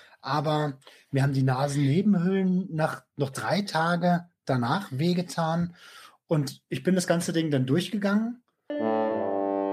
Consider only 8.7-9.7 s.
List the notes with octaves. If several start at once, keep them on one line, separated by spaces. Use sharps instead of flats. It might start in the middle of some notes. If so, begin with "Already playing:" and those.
Already playing: D4
A2
G2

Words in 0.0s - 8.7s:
aber mir haben die Nasennebenhöhlen nach noch drei Tage danach wehgetan. Und ich bin das ganze Ding dann durchgegangen,